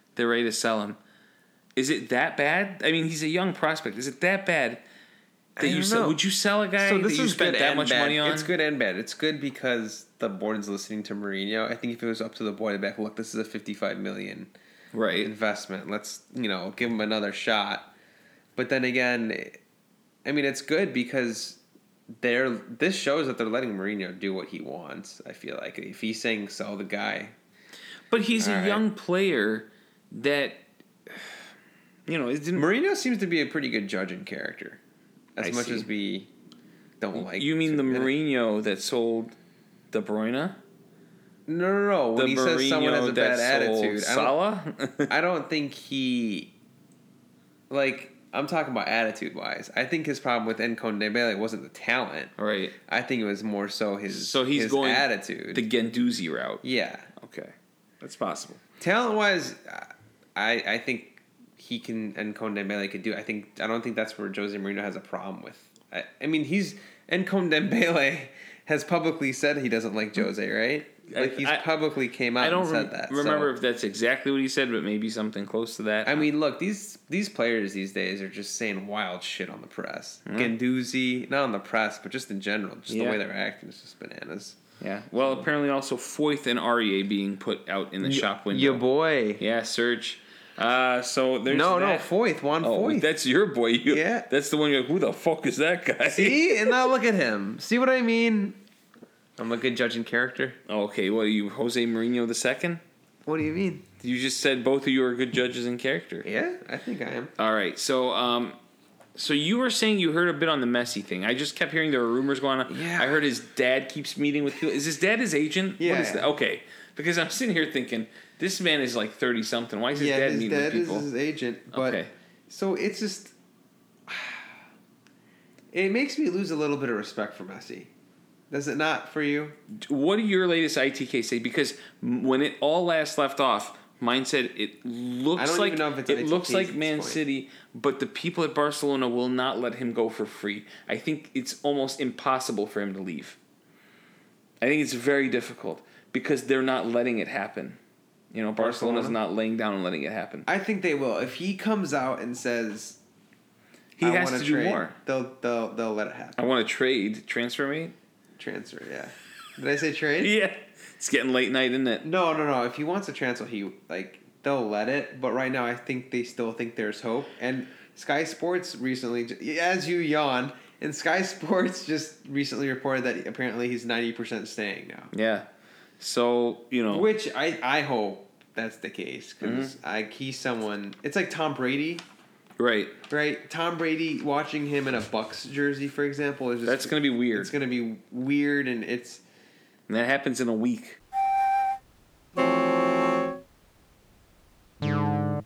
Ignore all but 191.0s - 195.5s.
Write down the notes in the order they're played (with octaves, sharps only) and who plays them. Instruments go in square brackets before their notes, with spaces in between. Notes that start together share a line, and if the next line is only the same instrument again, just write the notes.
[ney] G5
[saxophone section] E3 F3 A3 C4 F#4 C#5
[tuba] G#2 [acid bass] D3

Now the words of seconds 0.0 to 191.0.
They're ready to sell him. Is it that bad? I mean, he's a young prospect. Is it that bad that you sell? know. Would you sell a guy So that you is spent that much bad. money on? It's good and bad. It's good because the board's listening to Mourinho. I think if it was up to the board, they'd be like, look, this is a fifty-five million right? investment. Let's you know give him another shot. But then again, I mean, it's good because they're this shows that they're letting Mourinho do what he wants. I feel like if he's saying sell the guy, But he's a right. young player that you know it didn't. Mourinho seems to be a pretty good judge in character, as I much see. as we don't like. you mean the. Mourinho that sold De Bruyne? No, no, no. When The he says someone has a bad attitude, I don't, Salah? I don't think he. Like I'm talking about attitude wise. I think his problem with Encon Dembele wasn't the talent. right. I think it was more so his So he's his going attitude. The Guendouzi route. yeah, Okay, that's possible. talent wise, I I think he can Encon Dembele could do. I think I don't think that's where Jose Mourinho has a problem with. I, I mean, he's Encon Dembele has publicly said he doesn't like hmm. Jose, right? Like he's I- publicly came out I don't and said rem- that. remember so. if that's exactly what he said, but maybe something close to that. I mean, look these these players these days are just saying wild shit on the press. Hmm. Guendouzi, not on the press, but just in general, just Yeah. the way they're acting is just bananas. yeah. Well, apparently also Foyth and Aurier being put out in the shop window. Your boy. Yeah, Serge. Uh, so there's no, no, that. Foyth, Juan Oh, Foyth. that's your boy. You, Yeah. that's the one. You're like, who the fuck is that guy? See, and now look at him. See what I mean? I'm a good judge in character. Okay, what are you, Jose Mourinho the second? What do you mean? You just said both of you are good judges in character. Yeah, I think I am. All right, so um, so you were saying you heard a bit on the Messi thing. I just kept hearing there were rumors going on. Yeah. I heard his dad keeps meeting with people. Is his dad his agent? Yeah, What is that? Okay, because I'm sitting here thinking this man is like thirty something. Why is his dad meeting with people? Is his agent. But Okay. so it's just it makes me lose a little bit of respect for Messi. Does it not for you? What do your latest ITK say? Because when it all last left off, mine said it looks like even know if it's it looks like Man point. City, but the people at Barcelona will not let him go for free. I think it's almost impossible for him to leave. I think it's very difficult because they're not letting it happen. You know, Barcelona's Barcelona? not laying down and letting it happen. I think they will. If he comes out and says He I has to do trade, more. they'll they'll they'll let it happen. I want to trade transfer me, Transfer, yeah. Did I say trade? Yeah, it's getting late night, isn't it? No, no, no. If he wants to transfer, he like they'll let it. But right now, I think they still think there's hope. And Sky Sports recently, as you yawn, and Sky Sports just recently reported that apparently he's ninety percent staying now. Yeah. So you know, Which I I hope that's the case because Mm-hmm. I he's someone. It's like Tom Brady, right? right? Tom Brady watching him in a Bucs jersey, for example, is just That's gonna be weird. It's gonna be weird, and it's. And that happens in a week.